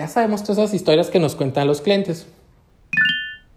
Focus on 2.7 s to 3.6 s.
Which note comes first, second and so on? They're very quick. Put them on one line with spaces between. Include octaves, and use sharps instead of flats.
D#7 A6 F#6 F7 G7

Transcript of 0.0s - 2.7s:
Ya sabemos todas esas historias que nos cuentan los clientes.